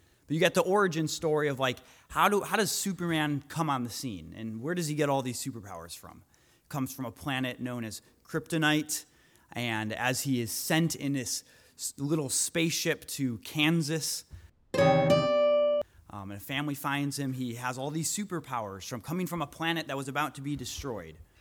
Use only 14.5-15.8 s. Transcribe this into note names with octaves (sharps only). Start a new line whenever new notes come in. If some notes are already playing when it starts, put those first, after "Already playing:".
C5
E2 C3 D#3 C#5
D5